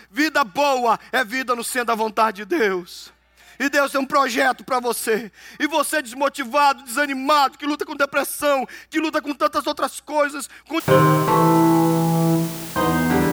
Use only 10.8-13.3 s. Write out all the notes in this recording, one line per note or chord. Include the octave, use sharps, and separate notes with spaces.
C3 D#3 C4
E3 A3
E2 D#4 C5
D3 G3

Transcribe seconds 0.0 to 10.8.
Vida boa é vida no centro da vontade de Deus. E Deus tem um projeto para você. E você desmotivado, desanimado, que luta com depressão, que luta com tantas outras coisas, com